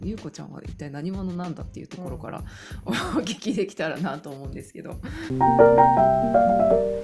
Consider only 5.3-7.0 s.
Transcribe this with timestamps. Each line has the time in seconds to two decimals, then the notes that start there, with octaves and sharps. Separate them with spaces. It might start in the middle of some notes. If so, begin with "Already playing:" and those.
Already playing: C3
5.41 G5 A#5
5.46 A#3
5.59 A#4 D5
5.71 C3
5.78 G5 A#5
5.97 G3 E5 G5
6.22 A#3
6.34 D5 F5
6.46 G3 F5
6.59 E5
6.70 G3 A#4 D5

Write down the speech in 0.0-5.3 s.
ゆうこちゃんは一体何者なんだっていうところから、お聞きできたらなと思うんですけど、